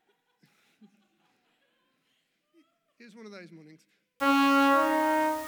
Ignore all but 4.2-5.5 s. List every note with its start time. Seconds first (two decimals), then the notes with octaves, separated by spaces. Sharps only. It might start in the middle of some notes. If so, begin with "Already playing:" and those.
Already playing: C#4
4.75 D#4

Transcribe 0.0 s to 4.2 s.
it was one of those mornings.